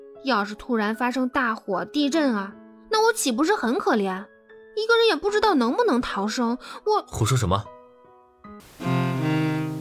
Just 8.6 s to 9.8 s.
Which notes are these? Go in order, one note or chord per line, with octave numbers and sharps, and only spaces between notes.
C3 F3
D#3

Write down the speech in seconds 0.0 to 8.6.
要是突然发生大火、地震啊，那我岂不是很可怜？一个人也不知道能不能逃生。我胡说什么？